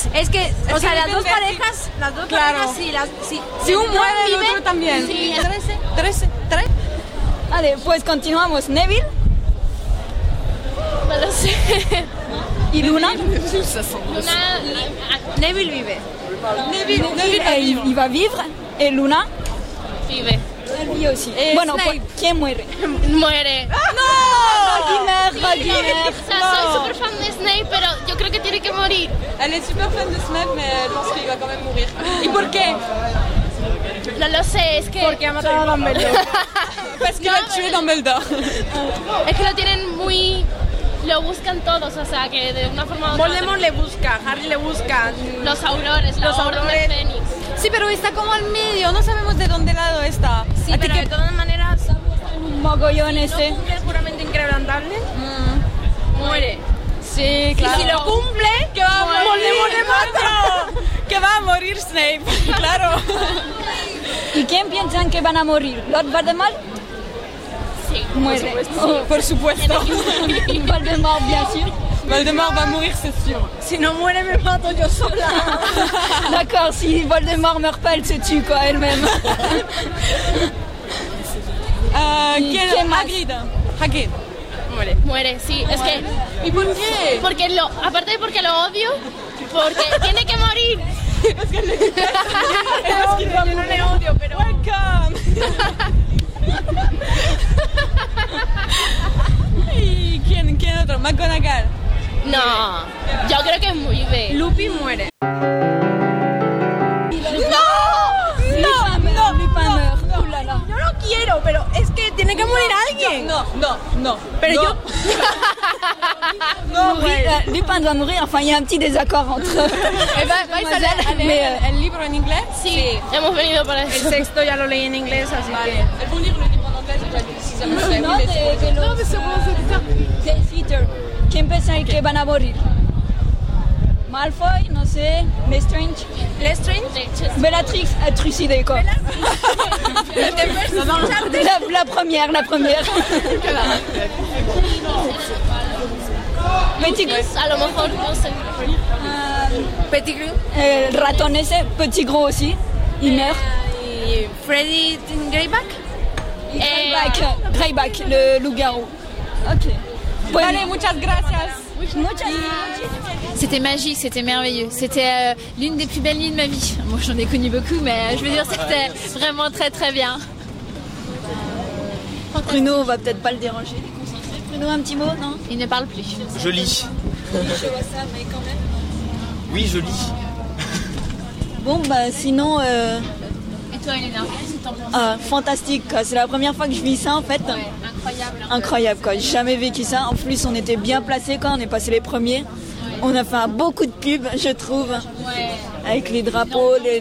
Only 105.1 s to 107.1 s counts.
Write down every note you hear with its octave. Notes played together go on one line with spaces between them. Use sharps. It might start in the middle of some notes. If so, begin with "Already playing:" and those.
C#3 G4
C#4 G4
E3 G4
G3 F#4
C#3 G4
C#4 G4
E3 A4
G3 F#4
C#3 G4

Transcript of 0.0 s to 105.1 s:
Es que, o Es sea, las dos parejas, las dos Claro. parejas sí, las, sí. Si uno no muere, el otro también. Sí, Sí. trece. Trece. Tres. Vale, pues continuamos. Neville No lo sé. y Luna. Una. Neville vive. Neville, eh, il, il va vivre. Et Luna Vive. Aussi. Eh, bueno, Snape. pues, ¿quién muere? Muere. Ragnar, Sí, Ragnar. O sea, soy súper fan de Snape, pero yo creo que tiene que morir. Elle est super fan de Snape, mais pense qu'il va quand même mourir. ¿Y por qué No lo sé, es que. Porque ha matado a Dumbledore. Parce qu'il a tué Dumbledore. Es que lo tienen muy. Lo buscan todos, o sea, que de una forma u otra. Voldemort le busca, Harry le busca. Los aurores, la Los orden aurores. Sí, pero está como al medio, no sabemos de dónde lado está. Sí, ¿A ti pero qué- de todas maneras, un mogollón ese. es puramente inquebrantable, muere. Sí, claro. Y si lo cumple, que va a morir, que va a morir Snape, claro. ¿Y quién piensan que van a morir? ¿Lord Voldemort? Sí, Muere. Oh, por supuesto. Y Voldemort, bien sûr. Voldemort va a mourir, c'est sûr. Si no muere, me mato yo sola. D'accord, si Voldemort meurt pas, elle se tue quoi, elle-même. ¿Y ¿Quién? más? Hagrid. Hagrid. Muere. Muere, sí. Es que. ¿Y por qué? Porque lo. Aparte de porque lo odio, porque tiene que morir. Es que yo no le odio, pero... Welcome. ¿Y quién, quién otro? McGonagall. No. Yo creo que muere. Lupi muere.